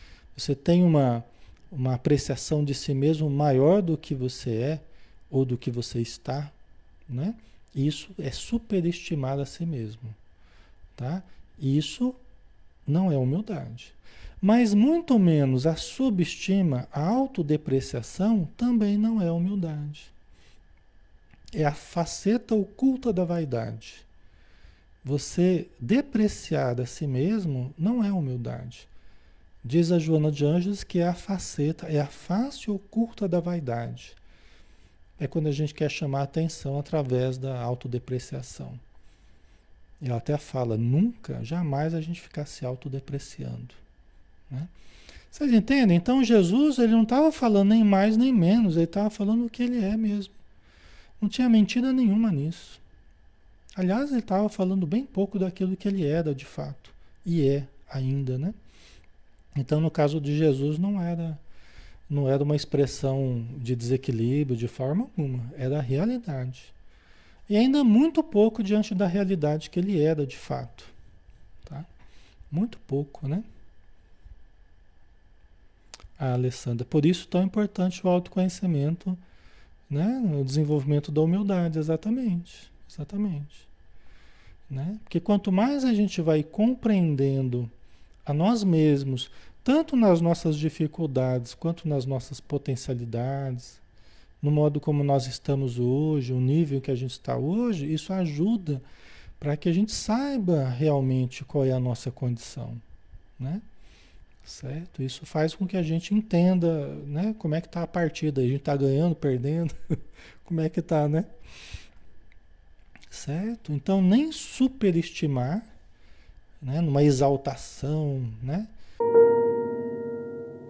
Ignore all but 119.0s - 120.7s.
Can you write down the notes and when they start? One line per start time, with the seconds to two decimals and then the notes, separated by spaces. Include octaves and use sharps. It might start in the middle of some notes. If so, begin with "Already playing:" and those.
Already playing: A#4
119.14 A#4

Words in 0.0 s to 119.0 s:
você tem uma, uma apreciação de si mesmo maior do que você é ou do que você está, né? Isso é superestimar a si mesmo, tá? Isso não é humildade. Mas muito menos a subestima, a autodepreciação também não é humildade. É a faceta oculta da vaidade. Você depreciar a si mesmo não é humildade. Diz a Joana de Anjos que é a faceta, é a face oculta da vaidade. É quando a gente quer chamar atenção através da autodepreciação. Ela até fala, nunca, jamais a gente ficar se autodepreciando. Né? Vocês entendem? Então Jesus ele não estava falando nem mais nem menos, ele estava falando o que ele é mesmo. Não tinha mentira nenhuma nisso. Aliás, ele estava falando bem pouco daquilo que ele era de fato. E é ainda, né? Então, no caso de Jesus, não era, não era uma expressão de desequilíbrio de forma alguma, era a realidade. E ainda muito pouco diante da realidade que ele era de fato. Tá? Muito pouco, né? A Alessandra. Por isso tão importante o autoconhecimento, né? o desenvolvimento da humildade, exatamente. Exatamente. Né? Porque quanto mais a gente vai compreendendo a nós mesmos, tanto nas nossas dificuldades quanto nas nossas potencialidades, no modo como nós estamos hoje, o nível que a gente está hoje, isso ajuda para que a gente saiba realmente qual é a nossa condição, né? Certo? Isso faz com que a gente entenda, né? Como é que está a partida, a gente está ganhando, perdendo, como é que está, né? Certo? Então nem superestimar né? numa exaltação, né?